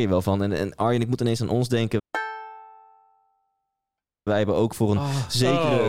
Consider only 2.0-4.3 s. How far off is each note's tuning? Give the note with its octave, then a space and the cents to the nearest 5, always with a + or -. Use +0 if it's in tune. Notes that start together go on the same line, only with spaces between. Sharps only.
A4 -5 G5 +0